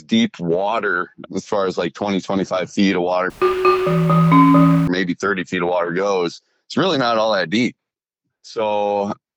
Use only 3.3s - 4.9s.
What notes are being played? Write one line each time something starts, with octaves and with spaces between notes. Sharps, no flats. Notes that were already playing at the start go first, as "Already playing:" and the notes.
F#4
F#4
E3
E3
C#4
E3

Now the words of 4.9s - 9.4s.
maybe 30 feet of water goes, it's really not all that deep. So,